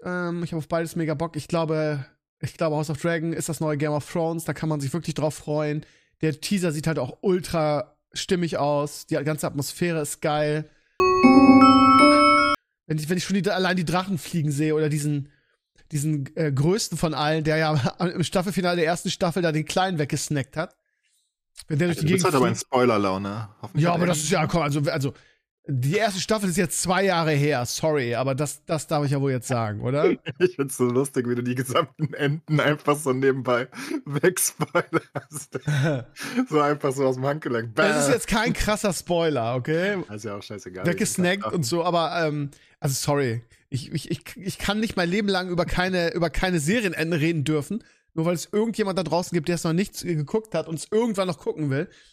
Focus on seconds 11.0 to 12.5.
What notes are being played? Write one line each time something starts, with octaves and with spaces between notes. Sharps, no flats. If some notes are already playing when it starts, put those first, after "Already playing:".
Already playing: F#4 C#6
C4 C#7
C#4
C4
E6
D4 C#7
F6